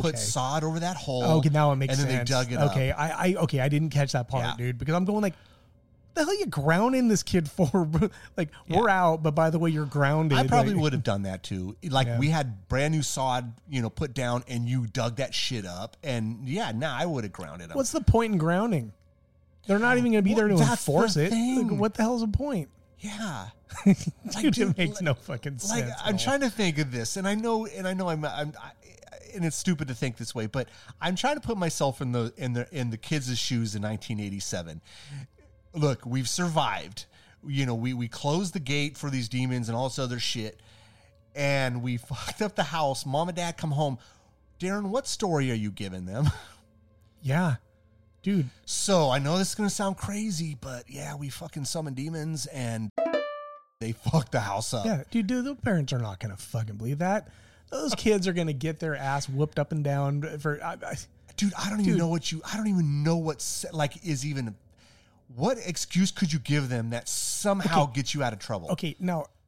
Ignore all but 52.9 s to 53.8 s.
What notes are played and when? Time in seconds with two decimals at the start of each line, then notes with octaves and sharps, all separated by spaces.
52.98 E5
53.06 E4
53.13 D5